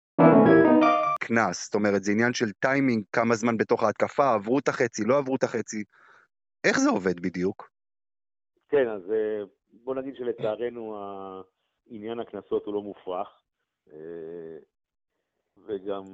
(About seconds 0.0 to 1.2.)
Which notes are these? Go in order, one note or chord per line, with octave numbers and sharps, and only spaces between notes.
E3 A#3 B3 C#4 D4 E4
B2 D#3 A3 C4 C#4
E2 A#2 A#3 E4 G4 G#6
B3 D#4
D#5 F5 D6
D6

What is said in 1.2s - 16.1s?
קנס, זאת אומרת, זה עניין של טיימינג, כמה זמן בתוך ההתקפה, עברו את החצי, לא עברו את החצי. איך זה עובד בדיוק? כן, אז אה, בוא נגיד שלצערנו עניין הקנסות הוא לא מופרך, וגם